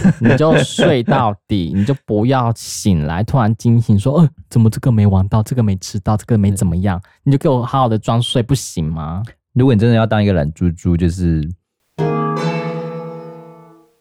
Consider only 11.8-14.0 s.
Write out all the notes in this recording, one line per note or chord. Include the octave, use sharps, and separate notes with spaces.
D#3 A#3 C4 G#4
E3 A4 B4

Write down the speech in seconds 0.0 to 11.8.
你就睡到底， 你就不要醒来，突然惊醒说，呃，怎么这个没玩到，这个没吃到，这个没怎么样，你就给我好好的装睡，不行吗？如果你真的要当一个懒猪猪，就是